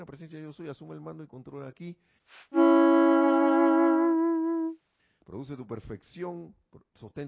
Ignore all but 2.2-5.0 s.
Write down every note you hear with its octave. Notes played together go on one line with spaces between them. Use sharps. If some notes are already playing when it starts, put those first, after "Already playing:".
C#4 E4